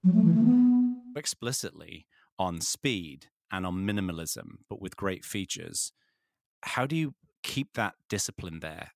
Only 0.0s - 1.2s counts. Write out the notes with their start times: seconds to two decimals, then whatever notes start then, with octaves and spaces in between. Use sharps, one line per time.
0.04 F#3
0.14 A3
0.24 E3
0.34 A3
0.44 B3